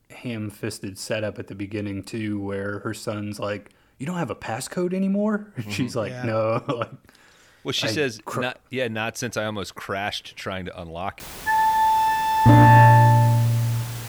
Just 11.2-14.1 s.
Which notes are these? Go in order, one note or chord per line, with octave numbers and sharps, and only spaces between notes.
A5
A#2 D4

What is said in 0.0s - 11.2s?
ham-fisted setup at the beginning too, where her son's like, "You don't have a passcode anymore." And she's like, Yeah. "No." like, Well, she I says, cr- not, yeah, not since I almost crashed trying to unlock